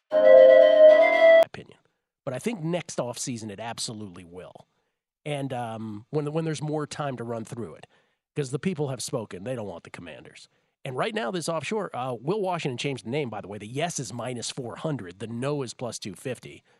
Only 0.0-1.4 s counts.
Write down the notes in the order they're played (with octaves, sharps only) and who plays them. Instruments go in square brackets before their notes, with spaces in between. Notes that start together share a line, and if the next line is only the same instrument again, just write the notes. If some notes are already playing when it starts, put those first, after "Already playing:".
[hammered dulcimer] D3 F3 G#3 C4 [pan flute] D#5
[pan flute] E5
D#5
E5
D#5
[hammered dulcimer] F#3 B3 E4 G#4 [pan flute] E5
[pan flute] F5
E5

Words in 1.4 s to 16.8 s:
opinion. But I think next offseason it absolutely will. And um, when, when there's more time to run through it, because the people have spoken, they don't want the commanders. And right now, this offshore, uh, Will Washington changed the name, by the way. The yes is minus 400, the no is plus 250.